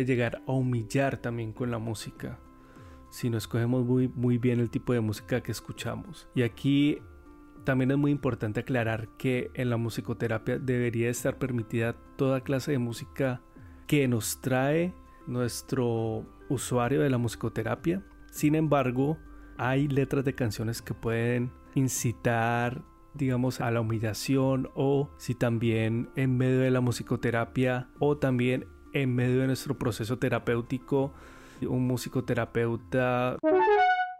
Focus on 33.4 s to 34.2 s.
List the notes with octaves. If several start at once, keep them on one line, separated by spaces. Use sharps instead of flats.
D#4
F#4
A5
G#4
F#5